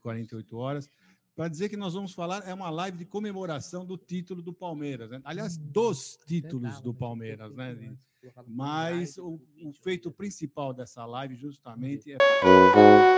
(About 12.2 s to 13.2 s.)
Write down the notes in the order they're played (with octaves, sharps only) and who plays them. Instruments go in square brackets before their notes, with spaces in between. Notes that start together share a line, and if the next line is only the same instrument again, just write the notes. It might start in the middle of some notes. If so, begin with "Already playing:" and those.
Already playing: [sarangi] C#5
[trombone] F#2 [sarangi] B4
[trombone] G#2 [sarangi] F#4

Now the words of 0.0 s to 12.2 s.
48 horas. Para dizer que nós vamos falar, é uma live de comemoração do título do Palmeiras. né? Aliás, dos títulos do Palmeiras, né? Mas o, o feito principal dessa live, justamente, é